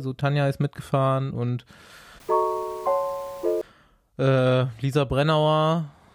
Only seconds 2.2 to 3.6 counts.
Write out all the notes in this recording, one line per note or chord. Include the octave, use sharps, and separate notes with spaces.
F#4 A4 D#5 A#5 C#6
C#5 F#5 A5 C6
F4 A4 C5 D#5